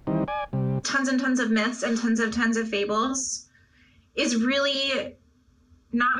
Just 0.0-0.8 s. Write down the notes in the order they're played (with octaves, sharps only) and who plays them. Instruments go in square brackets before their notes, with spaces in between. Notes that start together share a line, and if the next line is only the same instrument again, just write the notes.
[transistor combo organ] D#3 E3 G3 C4 D#4
D5 G#5
C3 G3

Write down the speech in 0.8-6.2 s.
tons and tons of myths and tons of tons of fables is really not